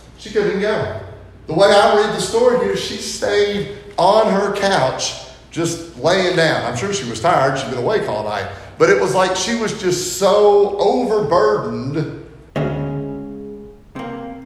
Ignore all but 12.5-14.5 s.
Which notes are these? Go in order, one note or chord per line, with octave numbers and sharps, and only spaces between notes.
D2 C#3 G#3 C#4
C3 A#3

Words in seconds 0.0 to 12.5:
She couldn't go. The way I read the story here, she stayed on her couch just laying down. I'm sure she was tired. She'd been awake all night. But it was like she was just so overburdened